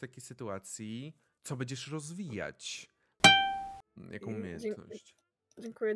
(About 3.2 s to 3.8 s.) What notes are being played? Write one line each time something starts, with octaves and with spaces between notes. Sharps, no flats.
G5